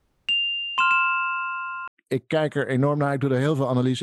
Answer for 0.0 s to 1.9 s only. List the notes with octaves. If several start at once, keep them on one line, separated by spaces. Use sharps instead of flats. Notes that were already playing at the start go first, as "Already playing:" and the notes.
F7
C6 F6 E7
E7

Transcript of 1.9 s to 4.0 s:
ik kijk er enorm naar. Ik doe er heel veel analyse.